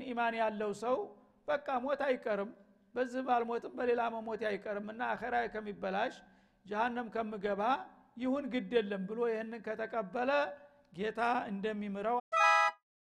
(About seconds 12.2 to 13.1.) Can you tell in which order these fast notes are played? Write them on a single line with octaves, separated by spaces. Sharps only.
E5 D#6 G#5 B5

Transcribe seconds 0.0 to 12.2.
ኢማን ያለው ሰው በቃ ሞት አይቀርም። በዚህ ባልሞትም በሌላ መሞት አይቀርም እና አኸራ ከሚበላሽ ጀሃነም ከምገባ ይሁን ግድ የለም ብሎ ይህንን ከተቀበለ ጌታ እንደሚምረው